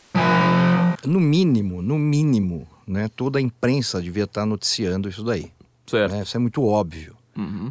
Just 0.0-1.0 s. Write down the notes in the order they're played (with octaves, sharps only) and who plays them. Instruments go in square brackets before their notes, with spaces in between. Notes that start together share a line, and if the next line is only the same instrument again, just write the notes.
[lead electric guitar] F3 G#5